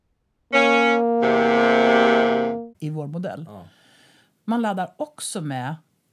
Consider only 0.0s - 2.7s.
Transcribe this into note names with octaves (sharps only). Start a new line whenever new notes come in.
A#3 C#4
E2 C3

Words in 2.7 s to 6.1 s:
i vår modell. Ja. Man laddar också med